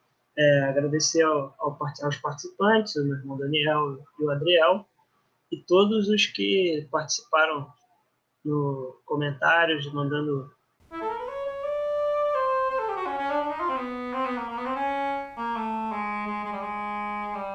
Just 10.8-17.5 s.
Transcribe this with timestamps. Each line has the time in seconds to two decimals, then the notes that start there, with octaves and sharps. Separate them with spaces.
10.92 E4
11.01 A4
11.09 A#4
11.19 B4
11.28 C#5
11.46 C#5
11.64 D5
12.34 C5
12.70 C5
12.79 A4
12.89 G4
12.97 F#4
13.06 C#4
13.18 C#4
13.31 D4
13.42 D4
13.50 D#4
13.60 F4
13.69 C4
13.77 B3
14.13 C4
14.26 B3
14.37 A#3
14.49 A#3
14.57 B3
14.66 C4
14.76 C#4
15.37 A#3
15.56 A3
15.92 G#3
16.27 G#3
16.45 G#3
16.52 G3
16.62 G#3
17.35 G3